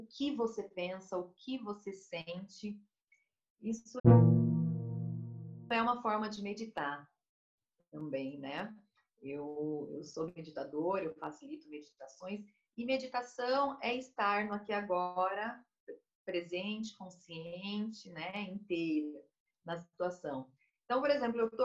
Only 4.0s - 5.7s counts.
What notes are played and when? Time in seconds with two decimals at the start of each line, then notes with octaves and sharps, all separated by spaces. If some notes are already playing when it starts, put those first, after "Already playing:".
4.04 A#2 E3 A#3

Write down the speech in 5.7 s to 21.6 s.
é uma forma de meditar também, né? Eu, eu sou meditadora, eu facilito meditações, e meditação é estar no aqui agora, presente, consciente, né, inteira na situação. Então, por exemplo, eu estou